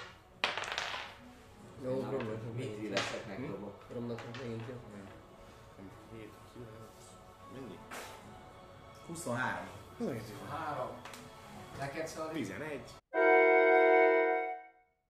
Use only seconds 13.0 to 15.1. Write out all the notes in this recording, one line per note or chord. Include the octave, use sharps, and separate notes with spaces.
E4 F#4 A#4 C5 F#5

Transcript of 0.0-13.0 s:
Jó, Mit megint jó. illeszek megdobok? Gromnak megint jó. 7, 9, mennyi? 23. Három. Neked szóval 11.